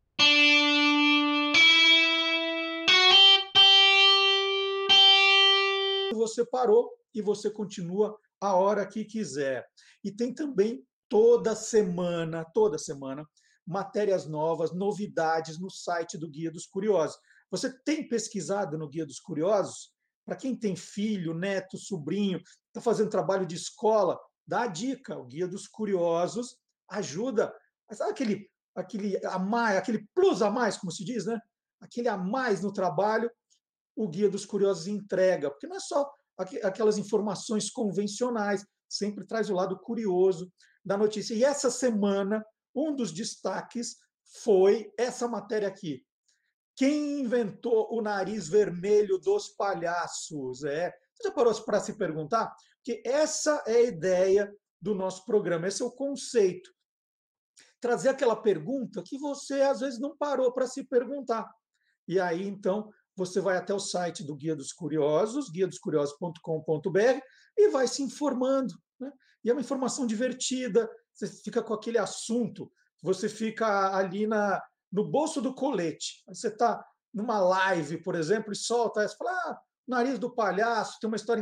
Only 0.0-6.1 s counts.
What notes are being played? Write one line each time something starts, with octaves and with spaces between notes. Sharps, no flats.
D4
E4
F#4
G4
G4
G4